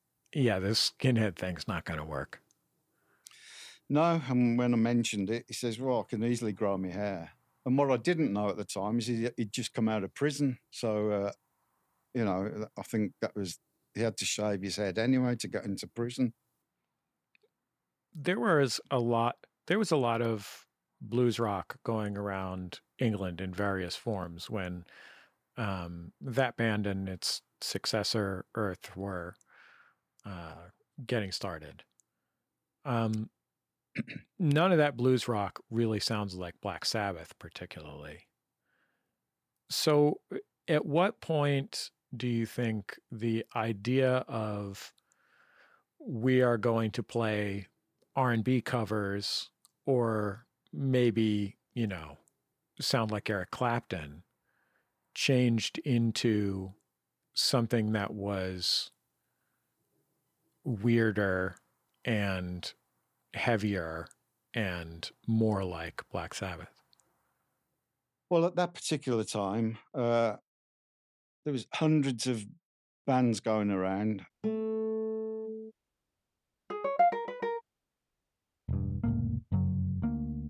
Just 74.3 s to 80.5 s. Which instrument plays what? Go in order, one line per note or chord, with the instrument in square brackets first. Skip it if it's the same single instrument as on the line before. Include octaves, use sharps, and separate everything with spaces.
[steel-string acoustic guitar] A3
[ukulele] G#4
C#5
F5
A#4
B4
A#4
[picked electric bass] E1 G2
F1 C#2 A2 A#3
F1 F#2 C#3 F#3
D2 A#3